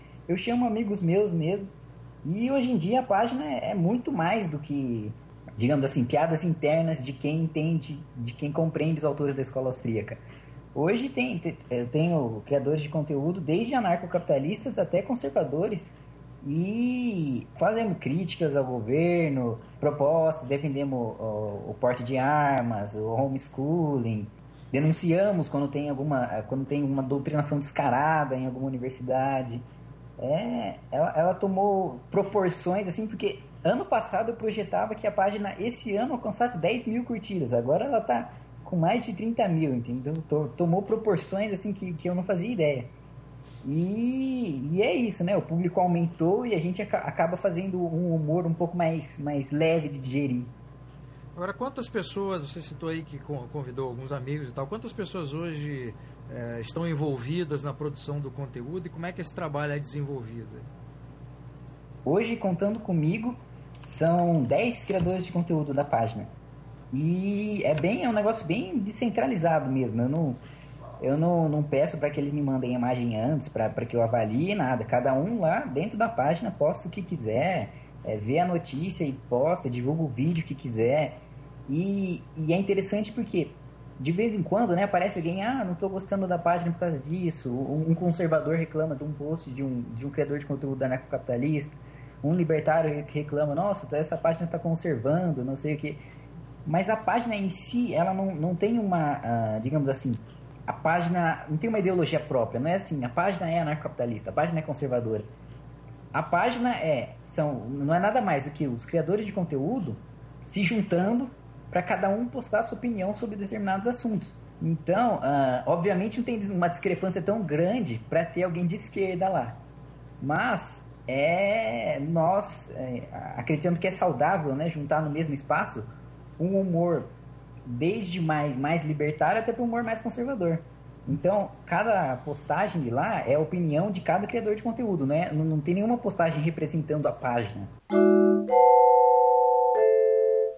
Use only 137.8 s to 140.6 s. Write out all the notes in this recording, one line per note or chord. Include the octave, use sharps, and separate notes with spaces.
G#3 E4 F#4 D5 E5 D6
B4 C5 F#5 A5
A4 C5 E5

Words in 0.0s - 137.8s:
Eu chamo amigos meus mesmo. E hoje em dia a página é, muito mais do que, digamos assim, piadas internas de quem entende, de quem compreende os autores da escola austríaca. Hoje tem, eu tenho criadores de conteúdo, desde anarcocapitalistas até conservadores, e fazemos críticas ao governo, propostas, defendemos o, o porte de armas, o homeschooling, denunciamos quando tem alguma quando tem uma doutrinação descarada em alguma universidade. É, ela, ela tomou proporções assim, porque ano passado eu projetava que a página esse ano alcançasse 10 mil curtidas, agora ela está com mais de 30 mil, entendeu? Tomou proporções assim que, que eu não fazia ideia. E, e, é isso, né? O público aumentou e a gente acaba fazendo um humor um pouco mais, mais leve de digerir. Agora, quantas pessoas, você citou aí que convidou alguns amigos e tal, quantas pessoas hoje é, estão envolvidas na produção do conteúdo e como é que esse trabalho é desenvolvido? Hoje, contando comigo, são 10 criadores de conteúdo da página. E é bem é um negócio bem descentralizado mesmo. Eu não eu não, não peço para que eles me mandem a imagem antes para que eu avalie nada. Cada um lá dentro da página posta o que quiser, é, vê a notícia e posta, divulga o vídeo que quiser. E, e é interessante porque de vez em quando, né, aparece alguém, ah, não estou gostando da página por causa disso. Um conservador reclama de um post de um, de um criador de conteúdo anarcocapitalista. Um libertário reclama, nossa, essa página está conservando, não sei o que. Mas a página em si, ela não, não tem uma, uh, digamos assim, a página não tem uma ideologia própria, não é assim, a página é anarcocapitalista, a página é conservadora. A página é, são, não é nada mais do que os criadores de conteúdo se juntando para cada um postar sua opinião sobre determinados assuntos. Então, uh, obviamente não tem uma discrepância tão grande para ter alguém de esquerda lá. Mas é nós é, acreditando que é saudável né, juntar no mesmo espaço um humor desde mais, mais libertário até para o humor mais conservador. Então, cada postagem de lá é a opinião de cada criador de conteúdo, né? não, não tem nenhuma postagem representando a página.